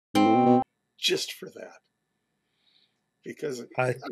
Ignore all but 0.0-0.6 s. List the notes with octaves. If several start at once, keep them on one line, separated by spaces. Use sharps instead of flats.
G#2 C4
A2
B2
B2